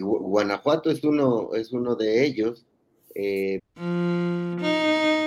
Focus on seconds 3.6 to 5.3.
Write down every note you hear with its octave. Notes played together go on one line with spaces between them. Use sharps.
F3
D#4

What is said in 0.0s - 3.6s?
Guanajuato es uno, es uno de ellos. Eh,